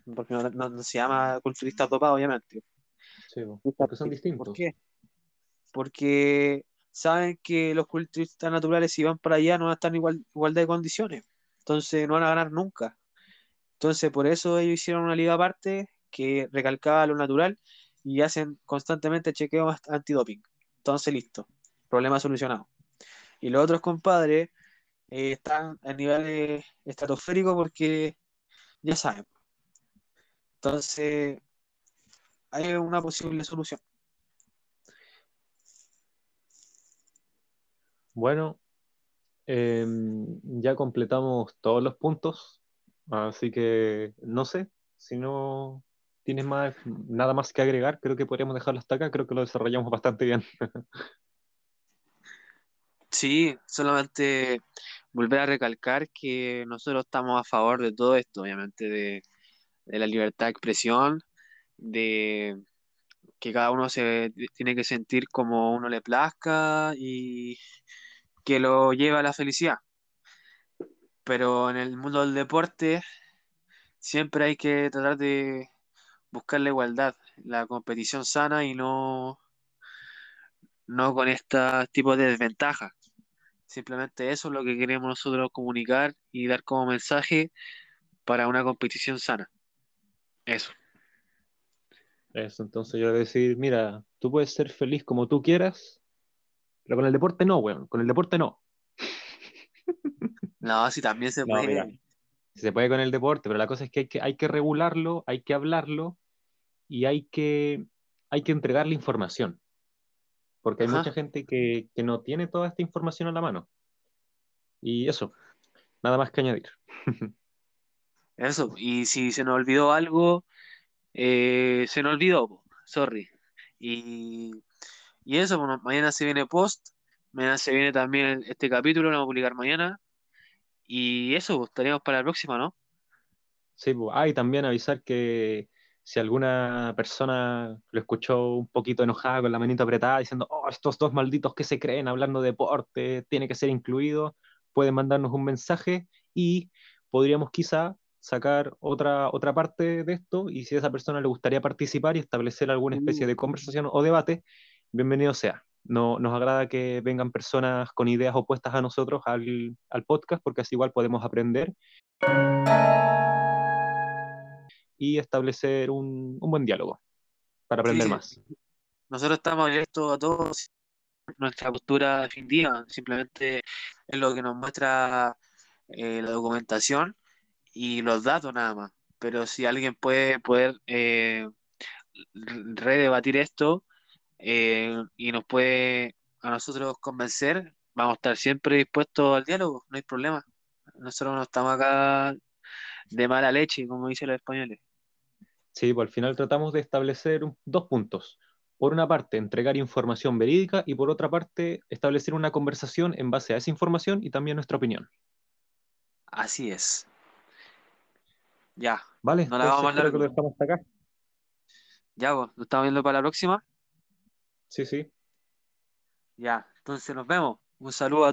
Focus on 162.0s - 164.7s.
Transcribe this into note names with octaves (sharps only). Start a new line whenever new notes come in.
C#3 C#5 A#5 F#6
A3 A#3 D#5 E5 G#5 A#5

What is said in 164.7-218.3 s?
y establecer un, un buen diálogo para aprender Sí, más. nosotros estamos abiertos a todos, nuestra postura definitiva, simplemente es lo que nos muestra eh, la documentación y los datos nada más. Pero si alguien puede poder eh, redebatir esto eh, y nos puede a nosotros convencer, vamos a estar siempre dispuestos al diálogo, no hay problema. Nosotros no estamos acá de mala leche, como dicen los españoles. Sí, pues al final tratamos de establecer dos puntos. Por una parte, entregar información verídica y por otra parte, establecer una conversación en base a esa información y también nuestra opinión. Así es. Ya, ¿Vale? no la vamos más creo que lo dejamos hasta acá. Ya, pues, nos estamos viendo para la próxima. Sí, sí. Ya, entonces nos vemos. Un saludo a